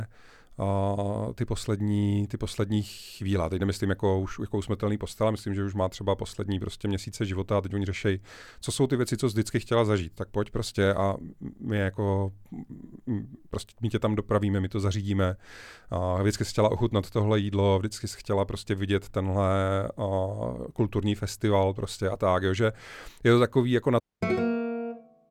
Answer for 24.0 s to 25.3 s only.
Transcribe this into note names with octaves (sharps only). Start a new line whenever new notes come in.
A3
F#4
A#3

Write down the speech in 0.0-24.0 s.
uh, ty, poslední, ty poslední chvíle. Teď nemyslím jako už jako usmrtelný postel, myslím, že už má třeba poslední prostě měsíce života a teď oni řeší, co jsou ty věci, co vždycky chtěla zažít. Tak pojď prostě a my jako prostě my tě tam dopravíme, my to zařídíme. A vždycky si chtěla ochutnat tohle jídlo, vždycky si chtěla prostě vidět tenhle uh, kulturní festival prostě a tak, jo, že je to takový jako na